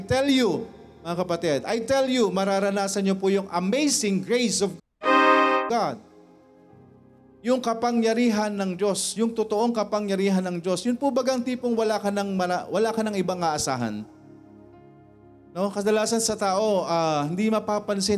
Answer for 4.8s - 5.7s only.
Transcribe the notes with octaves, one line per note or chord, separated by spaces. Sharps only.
C#4 D#4 G4 C5 D#5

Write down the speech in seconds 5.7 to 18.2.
God. Yung kapangyarihan ng Diyos, yung totoong kapangyarihan ng Diyos. Yun po bagang tipong wala ka ng, wala ka ng ibang aasahan. No, kadalasan sa tao, ah, hindi mapapansin,